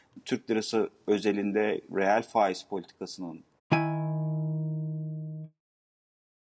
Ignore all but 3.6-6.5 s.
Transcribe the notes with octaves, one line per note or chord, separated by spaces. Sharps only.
D#3 E4 G#5